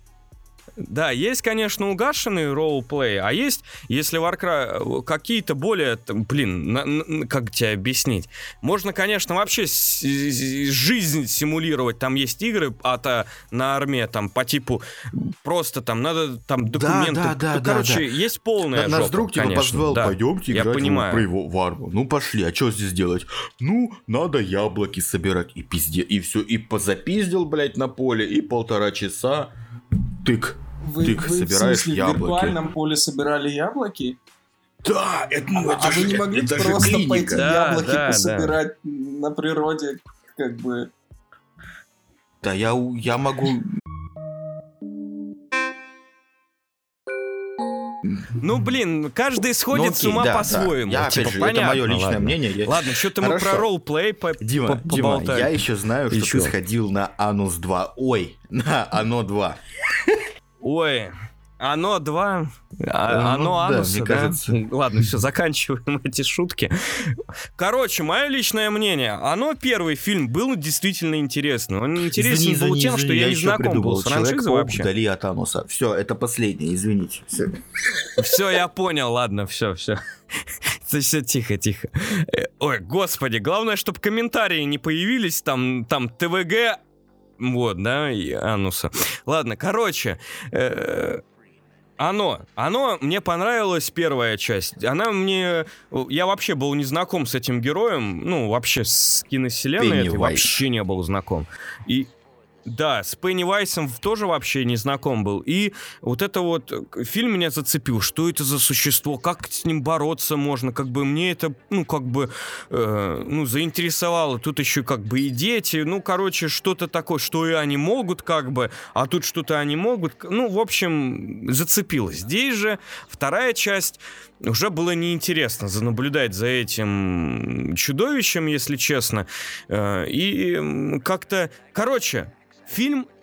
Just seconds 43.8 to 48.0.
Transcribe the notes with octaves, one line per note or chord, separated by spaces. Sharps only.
E2 D#3 C#6
D#3 D#5
G#3 D4
C4 E4
G4 C5 F#6 D7
A#3 A#4 C5 G#5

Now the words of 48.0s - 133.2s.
Ну, блин, каждый сходит ну, окей, с ума да, по-своему. Да. Я, типа, опять же, понятно, это мое личное ладно. мнение. Я... Ладно, что-то мы про ролл-плей по Дима, по Дима, я еще знаю, что еще. ты сходил на Анус 2. Ой, на Оно 2. Ой, оно два, а, оно ну, ануса, да, мне да? кажется. Ладно, все, заканчиваем эти шутки. Короче, мое личное мнение. Оно первый фильм был действительно интересный. Он интересен извини, был извини, тем, извини, что я, я не знаком был с франшизой вообще. Вдали от ануса. Все, это последнее, извините. Все, все я понял, ладно, все, все. Все, тихо, тихо. Э, ой, господи, главное, чтобы комментарии не появились, там, там, ТВГ, вот, да, и ануса. Ладно, короче, э, оно. Оно мне понравилась первая часть. Она мне... Я вообще был не знаком с этим героем. Ну, вообще с киновселенной этой вообще не был знаком. И да, с Пеннивайсом тоже вообще не знаком был. И вот это вот э, фильм меня зацепил. Что это за существо? Как с ним бороться можно? Как бы мне это, ну, как бы, э, ну, заинтересовало. Тут еще как бы и дети. Ну, короче, что-то такое, что и они могут, как бы, а тут что-то они могут. Ну, в общем, зацепило. Здесь же вторая часть уже было неинтересно наблюдать за этим чудовищем, если честно. Э, и как-то... Короче, Фильм